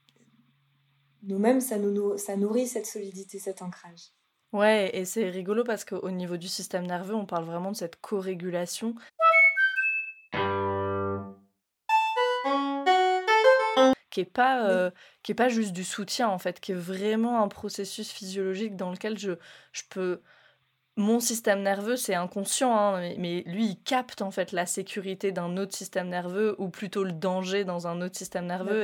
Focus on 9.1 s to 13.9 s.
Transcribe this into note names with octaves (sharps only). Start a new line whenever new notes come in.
E5
C#7
G6
E7
G2 G3
A5
B4
C#4
F#4
A4
C5
A4
C4